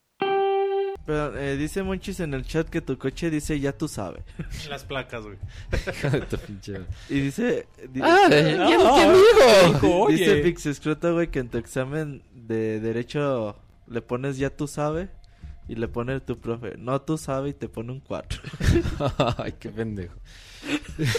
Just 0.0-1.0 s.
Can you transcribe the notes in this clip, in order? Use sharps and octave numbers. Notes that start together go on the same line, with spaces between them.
G4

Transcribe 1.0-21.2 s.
Pero eh, dice Monchis en el chat que tu coche dice ya tú sabes. Las placas, güey. Y dice... di- ah, ¿quién, Ah. Dice Pix Escroto, güey, que en tu examen de derecho le pones ya tú sabes y le pone tu profe, no tú sabes y te pone un 4. Ay, qué pendejo.